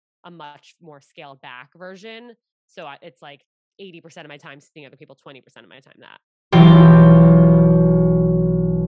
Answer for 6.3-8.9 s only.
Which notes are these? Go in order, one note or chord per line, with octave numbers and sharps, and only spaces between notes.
B1 E3 F4 G4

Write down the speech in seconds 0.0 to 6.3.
a much more scaled back version. So it's like 80% of my time seeing other people, 20% of my time that.